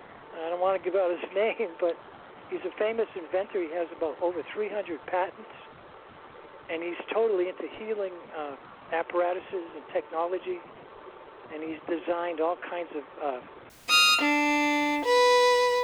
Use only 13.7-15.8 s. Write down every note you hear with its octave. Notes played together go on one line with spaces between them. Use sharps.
D#6 F6
D4
B4